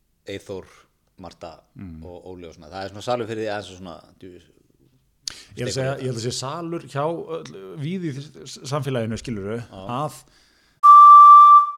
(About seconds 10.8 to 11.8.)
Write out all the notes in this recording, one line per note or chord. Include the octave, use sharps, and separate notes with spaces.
D6